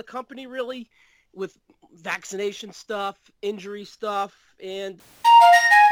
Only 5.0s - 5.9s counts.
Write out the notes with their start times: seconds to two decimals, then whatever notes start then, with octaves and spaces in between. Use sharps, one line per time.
5.25 A#5
5.41 F5
5.53 A#6
5.71 G#5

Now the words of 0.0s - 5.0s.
company really with vaccination stuff, injury stuff, and